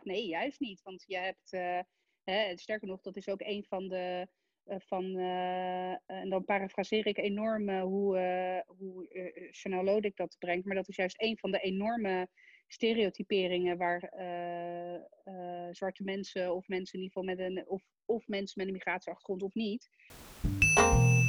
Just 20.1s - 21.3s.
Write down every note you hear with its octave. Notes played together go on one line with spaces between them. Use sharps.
G2 D4
D#3 E7
E2 G#3 A#3 C4
B2 E3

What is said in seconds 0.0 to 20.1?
Nee, juist niet. Want je hebt, uh, hè, sterker nog, dat is ook een van de eh, van, eh, en dan parafraseer ik enorm uh, hoe, hoe Chanel Lodik dat brengt, maar dat is juist een van de enorme stereotyperingen waar zwarte mensen of mensen in ieder geval met een, of, of mensen met een migratieachtergrond of niet,